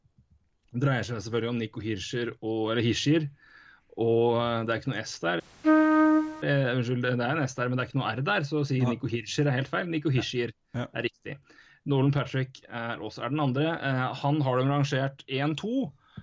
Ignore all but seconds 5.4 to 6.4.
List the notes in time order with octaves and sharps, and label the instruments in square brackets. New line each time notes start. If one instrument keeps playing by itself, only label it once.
[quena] D#4